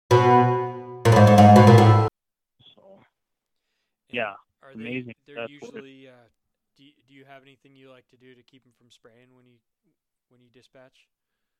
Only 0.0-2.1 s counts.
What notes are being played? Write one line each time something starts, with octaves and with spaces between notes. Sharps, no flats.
B2
A#2
A2
G#2
G#2
G#2
B2
A#2
A2